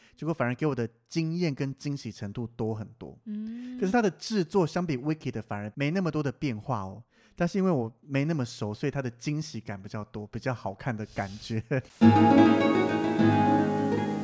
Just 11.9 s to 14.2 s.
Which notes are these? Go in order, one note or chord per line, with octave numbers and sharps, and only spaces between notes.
G#2 E3 A#3 E4
D#4
C#4
E4
D#4
C#5
F#4
D#4
E4
G#2 D#3 G#3 B3 E4
D#4
C#4
D#4
C#4
A#4
G#4